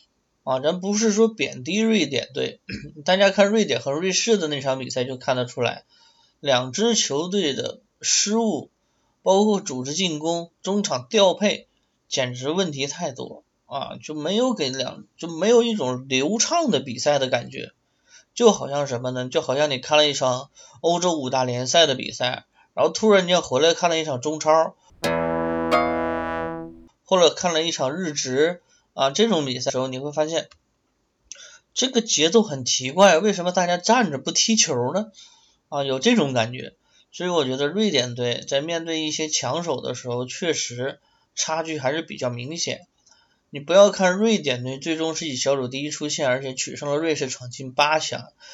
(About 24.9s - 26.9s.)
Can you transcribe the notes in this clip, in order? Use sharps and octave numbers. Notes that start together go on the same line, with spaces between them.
E2 E3
C#5 D#5 F5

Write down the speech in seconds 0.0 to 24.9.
啊！咱不是说贬低瑞典队，大家看瑞典和瑞士的那场比赛就看得出来，两支球队的失误，包括组织进攻、中场调配，简直问题太多啊！就没有给两就没有一种流畅的比赛的感觉。就好像什么呢？就好像你看了一场欧洲五大联赛的比赛，然后突然间回来看了一场中超，